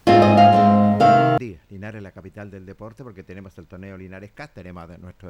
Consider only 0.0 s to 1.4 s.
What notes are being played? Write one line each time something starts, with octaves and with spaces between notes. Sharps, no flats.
G#2 G#3 C4 F4
D#5
F5
G#2 G#3 C4
C3 D#3 C4 F5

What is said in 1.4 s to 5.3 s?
día. Linares es la capital del deporte porque tenemos el torneo Linares CAS, tenemos nuestro